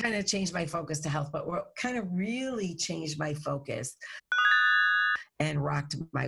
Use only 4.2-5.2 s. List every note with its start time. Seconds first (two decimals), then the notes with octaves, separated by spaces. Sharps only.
4.32 F#6
4.38 D#6
4.45 G#6
4.51 A6